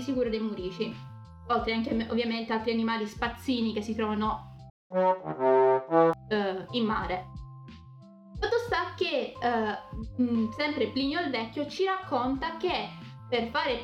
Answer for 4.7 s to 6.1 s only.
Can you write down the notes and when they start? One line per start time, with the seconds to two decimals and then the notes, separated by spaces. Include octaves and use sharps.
4.93 F#3
5.21 D#2
5.36 C3
5.89 E3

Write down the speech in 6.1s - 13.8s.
uh, in mare. Fatto sta che uh, sempre Plinio il Vecchio ci racconta che per fare